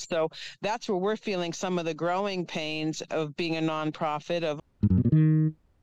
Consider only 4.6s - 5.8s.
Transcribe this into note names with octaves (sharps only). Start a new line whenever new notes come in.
G#2
F#2
B2
A#2
D#3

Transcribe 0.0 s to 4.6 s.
So that's where we're feeling some of the growing pains of being a nonprofit of,